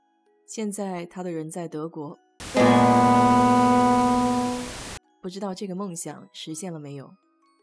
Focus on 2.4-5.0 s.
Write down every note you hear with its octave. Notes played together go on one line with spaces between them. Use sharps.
A#2 G#3 B3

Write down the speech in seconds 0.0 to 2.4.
现在他的人在德国，